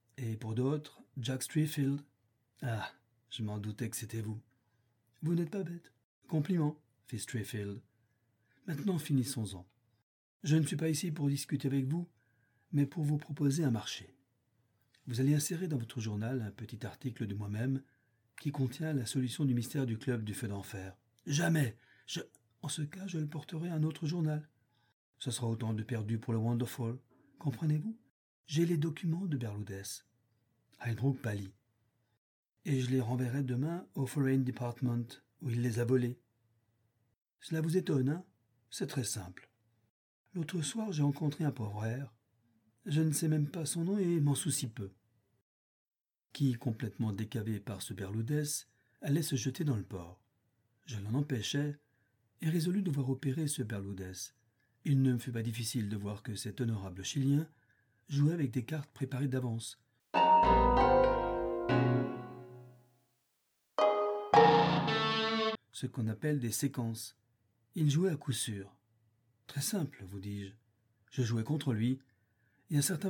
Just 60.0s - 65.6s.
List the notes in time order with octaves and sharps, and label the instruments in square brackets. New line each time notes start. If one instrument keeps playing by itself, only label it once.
[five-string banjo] F#3 A5 A#5 [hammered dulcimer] D#4
[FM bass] A#1 [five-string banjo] F#3 G3 A#3 [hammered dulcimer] B3 B4
[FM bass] G#1 [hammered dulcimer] F4 C5 [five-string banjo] G4 F#5
[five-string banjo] A#4
[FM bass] B2 [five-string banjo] G#3 C#4 F#4
[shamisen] G#4 D#5
[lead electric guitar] F2 D3 [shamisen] A#4 G#5
[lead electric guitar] A3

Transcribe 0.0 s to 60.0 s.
et pour d'autres Jack Strefield. Ah, je m'en doutais que c'était vous. Vous n'êtes pas bête. Compliment, fit Strefield. Maintenant finissons-en. Je ne suis pas ici pour discuter avec vous, mais pour vous proposer un marché. Vous allez insérer dans votre journal un petit article de moi-même qui contient la solution du mystère du club du feu d'enfer. Jamais. Je. En ce cas, je le porterai à un autre journal. Ce sera autant de perdu pour le Wonderful. Comprenez-vous? J'ai les documents de Berloudès. Pâlit. Et je les renverrai demain au Foreign Department, où il les a volés. Cela vous étonne, hein? C'est très simple. L'autre soir, j'ai rencontré un pauvre air. Je ne sais même pas son nom et m'en soucie peu. Qui, complètement décavé par ce Berloudès, allait se jeter dans le port. Je l'en empêchai et résolus de voir opérer ce Berloudès. Il ne me fut pas difficile de voir que cet honorable Chilien jouait avec des cartes préparées d'avance,